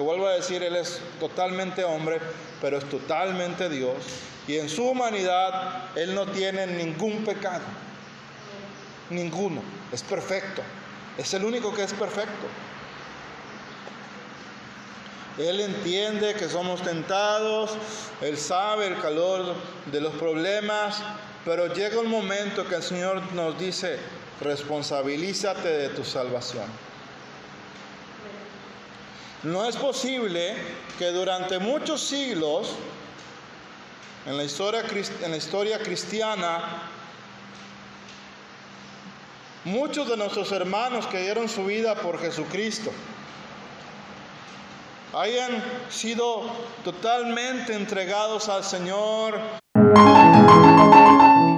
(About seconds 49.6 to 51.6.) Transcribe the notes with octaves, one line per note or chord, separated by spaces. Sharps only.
G#2
G#3
C6
C#4 G#5
E3 A5
G#2 G#5
E3 C6
C#4 A5
G#3 C6
C#4 A5
C#4 C6
C#4 A5
E3